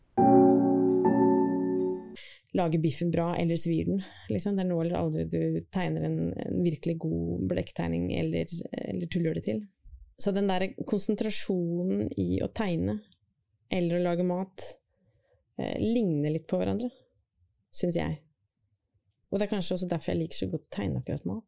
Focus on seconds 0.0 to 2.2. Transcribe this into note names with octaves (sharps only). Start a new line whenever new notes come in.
B2 F#3 A3 C#4 G5
B2 F#3 A3 C#4 A5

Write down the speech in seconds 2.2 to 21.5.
lager biffen bra eller svir den. Liksom. Det er nå eller aldri du tegner en, en virkelig god blekktegning eller, eller tuller det til. Så den der konsentrasjonen i å tegne eller å lage mat eh, ligner litt på hverandre, syns jeg. Og det er kanskje også derfor jeg liker så godt å tegne akkurat mat.